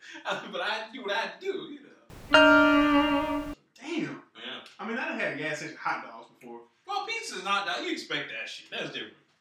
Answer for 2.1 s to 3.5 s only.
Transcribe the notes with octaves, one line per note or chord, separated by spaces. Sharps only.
D4 D#5 A#5 F6 G6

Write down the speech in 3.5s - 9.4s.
Damn. Yeah. I mean, I done had a gas station hot dogs before. Well, pizza's not that. You expect that shit. That's different.